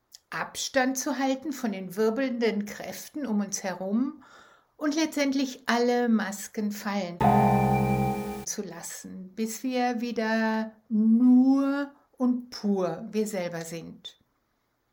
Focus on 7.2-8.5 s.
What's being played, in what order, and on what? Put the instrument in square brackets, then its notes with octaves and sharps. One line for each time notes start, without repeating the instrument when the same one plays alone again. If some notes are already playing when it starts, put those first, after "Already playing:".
[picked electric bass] C2 [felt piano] G#3 [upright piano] F#5 A5 [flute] G5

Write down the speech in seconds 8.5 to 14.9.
zu lassen, bis wir wieder nur und pur wir selber sind.